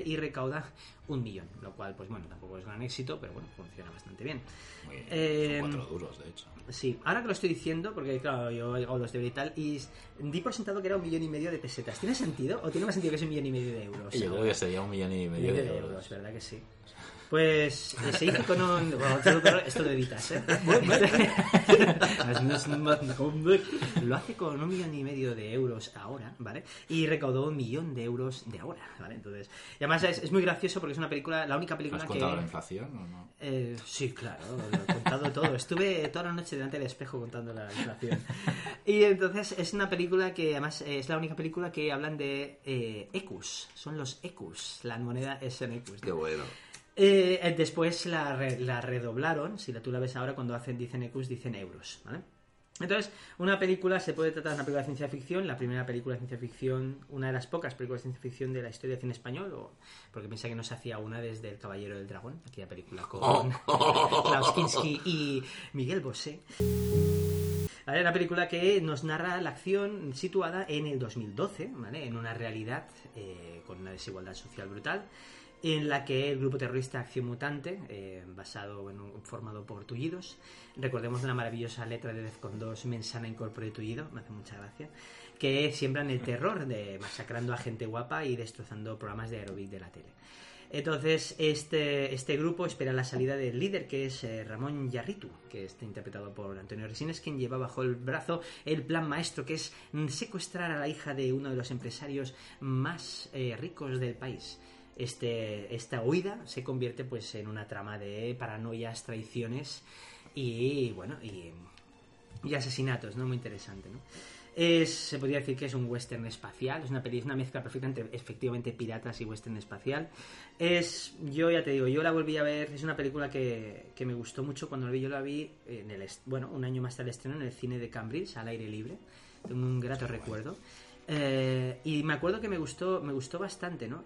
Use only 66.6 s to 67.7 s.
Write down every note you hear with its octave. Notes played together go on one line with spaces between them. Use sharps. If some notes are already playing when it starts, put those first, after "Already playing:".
Already playing: E2 B2 F#3 G#4
F#2 D#3 F#3 G#4